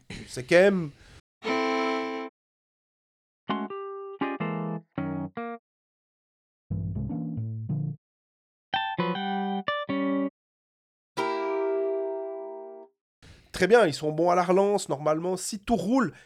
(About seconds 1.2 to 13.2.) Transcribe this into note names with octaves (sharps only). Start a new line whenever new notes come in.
C4 E4 A4
G#3 A3 C#4 F#4 C6
G4
C#4 F4 G4 G#4 D5 D#5
E3 G#3 A#3 A4 C5
F#2 D#3 C#4
A#3
A#1 G2 E3
C2 G#2 C3 G#3
E3 A#3 C#4 D4
A2
A#2 D3 F3
G5 A5
F3 F#3 B4
G3 F#5 G5
D5
G3 C#4
A#3 E4 G4 A#4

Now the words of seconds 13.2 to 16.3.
très bien. Ils sont bons à la relance, normalement, si tout roule.